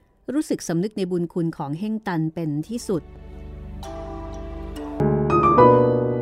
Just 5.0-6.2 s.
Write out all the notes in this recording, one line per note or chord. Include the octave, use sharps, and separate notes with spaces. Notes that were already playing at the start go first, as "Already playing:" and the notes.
Already playing: D2 D3 G#3
D#6
D6
B2 A#3 D4 B4 B5